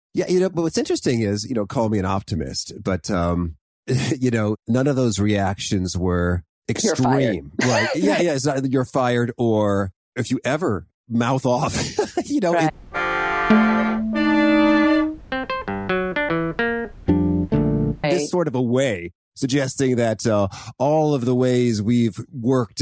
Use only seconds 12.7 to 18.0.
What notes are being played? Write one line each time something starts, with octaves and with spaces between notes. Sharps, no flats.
D3 F3 G4
A3
D4 D#4
C4
C5
G2
F#3
D4
E3
A#3
F2 F3 G3 D4
A#1 A#2 D3 A3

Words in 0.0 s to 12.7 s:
Yeah. You know, but what's interesting is, you know, call me an optimist, but, um, you know, none of those reactions were extreme. Right. yeah. Yeah. It's not, you're fired or if you ever mouth off, you know, right.